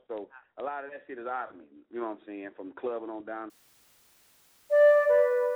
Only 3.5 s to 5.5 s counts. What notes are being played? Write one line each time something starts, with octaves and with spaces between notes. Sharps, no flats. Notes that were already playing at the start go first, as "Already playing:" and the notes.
D5
B4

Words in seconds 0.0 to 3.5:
so a lot of that shit is out of me. You know what I'm saying? From clubbing on down